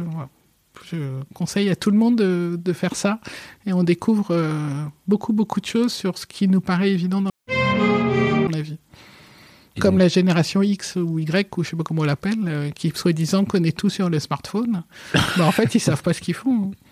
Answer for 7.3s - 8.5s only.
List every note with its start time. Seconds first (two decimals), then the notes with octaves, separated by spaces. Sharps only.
7.48 F2 C3 G3 A#3 C5
7.79 G#4
8.08 C3 D#3 G3 A#3 G4